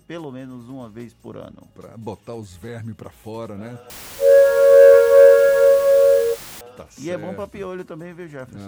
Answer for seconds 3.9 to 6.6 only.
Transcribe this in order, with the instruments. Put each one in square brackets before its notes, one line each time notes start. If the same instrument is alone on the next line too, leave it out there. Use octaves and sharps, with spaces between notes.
[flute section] A#4 C#5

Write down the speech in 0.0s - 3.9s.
pelo menos uma vez por ano. Para botar os vermes para fora, né?